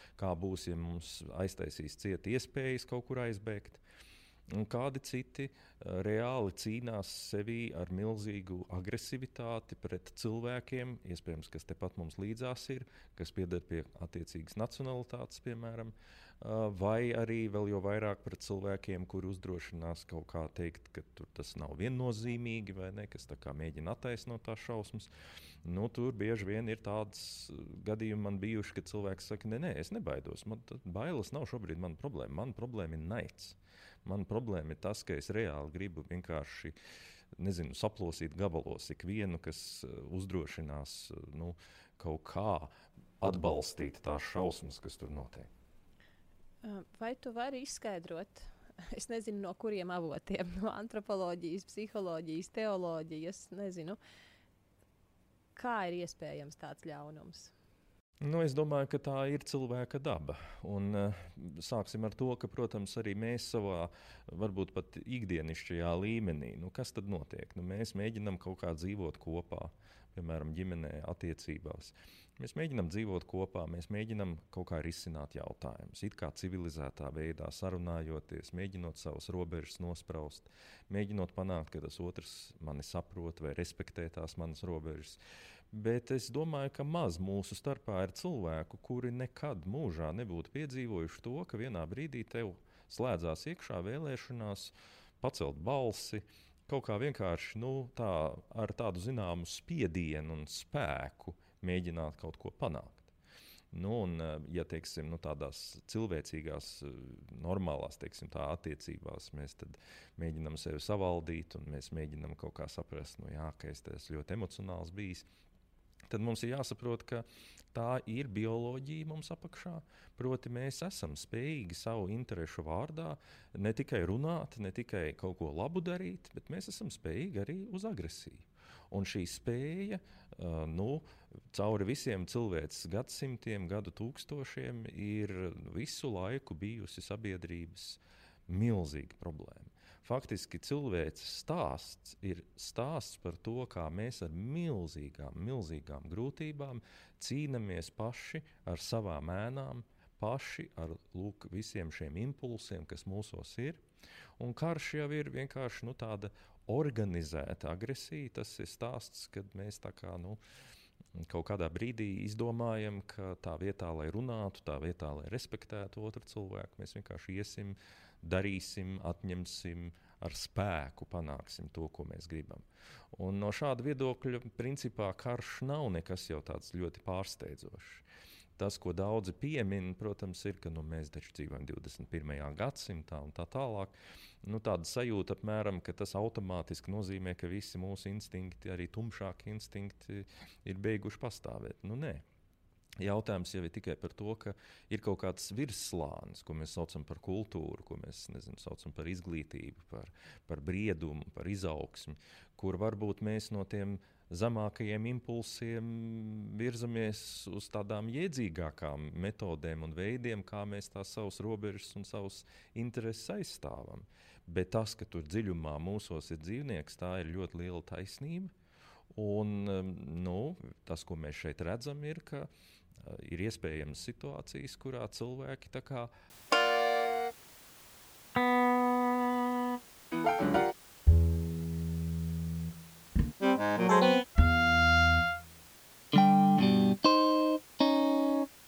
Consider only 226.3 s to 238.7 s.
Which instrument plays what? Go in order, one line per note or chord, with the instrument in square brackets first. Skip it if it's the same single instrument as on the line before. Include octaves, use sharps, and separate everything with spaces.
[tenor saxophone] A#3 [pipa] F4 [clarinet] D5 [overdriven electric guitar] F#5
[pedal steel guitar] B3
[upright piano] E3 B3
A4 F5 G5
C#2 D3 F#3
F4 G4 A#4 D5 F5 F#5
[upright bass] E2
D3 A#3
[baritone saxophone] G3 [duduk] C4
[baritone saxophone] G#2 [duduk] G#3
[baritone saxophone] A#2 [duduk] F#3
[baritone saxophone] G#3 [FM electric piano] A4 C5
[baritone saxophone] B3 [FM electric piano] C4
[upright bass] E2 [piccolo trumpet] F5
[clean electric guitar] D3 G3 G5
G2 B2 G3
D#4 C5
C#4 D#4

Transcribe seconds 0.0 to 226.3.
kā būs, ja mums aiztaisīs cieta iespējas kaut kur aizbēgt. Un kādi citi uh, reāli cīnās sevi ar milzīgu agresivitāti pret cilvēkiem, iespējams, kas tepat mums līdzās ir, kas pieder pie attiecīgas nacionalitātes, piemēram, uh, vai arī vēl jau vairāk pret cilvēkiem, kuri uzdrošinās kaut kā teikt, ka tas nav viennozīmīgi, vai ne, kas mēģina attaisnot tās šausmas. Nu, tur bieži vien ir tādas gadījumi man bijuši, ka cilvēks saka, nē, nē, es nebaidos. Man bailes nav šobrīd mana problēma. Mana problēma ir naids. Mana problēma ir tas, ka es reāli gribu vienkārši nezinu, saplosīt gabalos ikvienu, kas uh, uzdrošinās uh, nu, kaut kā atbalstīt tās šausmas, kas tur notiek. Vai tu vari izskaidrot, es nezinu, no kuriem avotiem, no antropoloģijas, psiholoģijas, teoloģijas, nezinu, kā ir iespējams tāds ļaunums? Nu, es domāju, ka tā ir cilvēka daba. Un, uh, sāksim ar to, ka, protams, arī mēs savā, varbūt pat ikdienišķajā līmenī, nu, kas tad notiek? Nu, mēs mēģinām kaut kā dzīvot kopā, piemēram, ģimenē, attiecībās. Mēs mēģinām dzīvot kopā, mēs mēģinām kaut kā risināt jautājumus, it kā civilizētā veidā sarunājoties, mēģinot savas robežas nospraust, mēģinot panākt, ka tas otrs mani saprot vai respektē tās manas robežas. Bet es domāju, ka maz mūsu starpā ir cilvēku, kuri nekad mūžā nebūtu piedzīvojuši to, ka vienā brīdī tev slēdzās iekšā vēlēšanās pacelt balsi, kaut kā vienkārši nu, tā, ar tādu zināmu spiedienu un spēku mēģināt kaut ko panākt. Nu, un, ja teiksim, nu, tādās cilvēcīgās, normālās teiksim, tā, attiecībās mēs mēģinām sevi savaldīt, un mēs mēģinām kaut kā saprast, nu, jā, ka es esmu ļoti emocionāls bijis, tad mums ir jāsaprot, ka tā ir bioloģija mums apakšā. Proti, mēs esam spējīgi savu interesu vārdā ne tikai runāt, ne tikai kaut ko labu darīt, bet mēs esam spējīgi arī uz agresiju. Un šī spēja uh, nu, cauri visiem cilvēces gadsimtiem, gadu tūkstošiem ir visu laiku bijusi sabiedrības milzīga problēma. Faktiski cilvēces stāsts ir stāsts par to, kā mēs ar milzīgām, milzīgām grūtībām cīnāmies paši ar savām ēnām, paši ar lūk, visiem šiem impulsiem, kas mūsos ir. Un karš jau ir vienkārši nu, tāda organizēta agresija. Tas ir stāsts, kad mēs tā kā. Nu, kaut kādā brīdī izdomājam, ka tā vietā, lai runātu, tā vietā, lai respektētu otru cilvēku, mēs vienkārši iesim, darīsim, atņemsim, ar spēku panāksim to, ko mēs gribam. Un no šāda viedokļa, principā, karš nav nekas jau tāds ļoti pārsteidzošs. Tas, ko daudzi piemin, protams, ir, ka nu, mēs taču dzīvojam 21. gadsimtā un tā tālāk. Nu, tāda sajūta apmēram, ka tas automātiski nozīmē, ka visi mūsu instinkti, arī tumšākie instinkti, ir beiguši pastāvēt. Nu, nē. Jautājums jau ir tikai par to, ka ir kaut kāds virsslānis, ko mēs saucam par kultūru, ko mēs nezinu, saucam par izglītību, par, par briedumu, par izaugsmi, kur varbūt mēs no tiem zemākajiem impulsiem virzamies uz tādām iedzīgākām metodēm un veidiem, kā mēs tās savas robežas un savus intereses aizstāvam. Bet tas, ka tur dziļumā mūsos ir dzīvnieks, tā ir ļoti liela taisnība. Un, um, nu, tas, ko mēs šeit redzam, ir, ka ir iespējamas situācijas, kurā cilvēki kā,